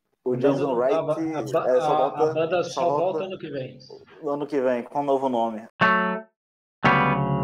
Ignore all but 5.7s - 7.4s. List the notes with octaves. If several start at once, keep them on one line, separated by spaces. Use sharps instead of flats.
F#3 A3
D2 C#3 F#3 G3 B3